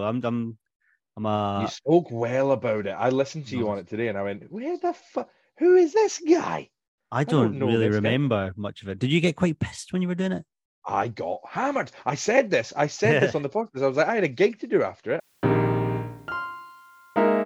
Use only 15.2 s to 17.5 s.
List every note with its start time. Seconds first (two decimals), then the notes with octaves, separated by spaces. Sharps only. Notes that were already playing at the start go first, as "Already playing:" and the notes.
15.43 A#1 C3 D#3
16.28 C6 F6
17.16 G#3 A#3 D#4 A#4 E5